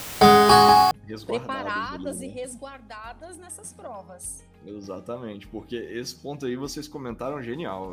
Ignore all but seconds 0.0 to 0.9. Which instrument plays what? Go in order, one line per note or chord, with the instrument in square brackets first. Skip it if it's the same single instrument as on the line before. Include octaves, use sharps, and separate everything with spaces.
[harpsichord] G#3 [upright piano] F#5
[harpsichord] F#4 [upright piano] G#5
[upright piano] G#5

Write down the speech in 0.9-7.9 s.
preparadas ali, né? e resguardadas nessas provas. Exatamente, porque esse ponto aí vocês comentaram genial.